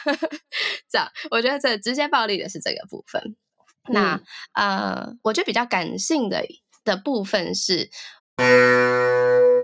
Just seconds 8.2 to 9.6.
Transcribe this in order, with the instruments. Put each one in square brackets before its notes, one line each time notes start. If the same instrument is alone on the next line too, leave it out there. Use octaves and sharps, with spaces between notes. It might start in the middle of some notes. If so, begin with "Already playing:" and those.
[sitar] B2